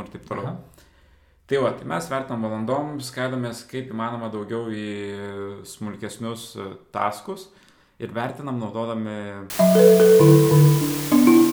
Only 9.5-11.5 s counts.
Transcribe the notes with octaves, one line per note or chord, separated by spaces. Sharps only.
F#3 E5
A4
B4
F#3
A4
D3 E4
D3
D4
B3 D4
E4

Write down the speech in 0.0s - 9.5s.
ir taip toliau. Aha. Tai va, tai mes vertinam valandom, skaidomės kaip įmanoma daugiau į smulkesnius e, taskus ir vertinam naudodami